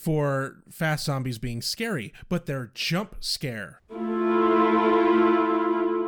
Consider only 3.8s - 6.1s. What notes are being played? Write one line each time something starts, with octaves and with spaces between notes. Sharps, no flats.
A3 E4 F4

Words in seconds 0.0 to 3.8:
for fast zombies being scary, but they're jump scare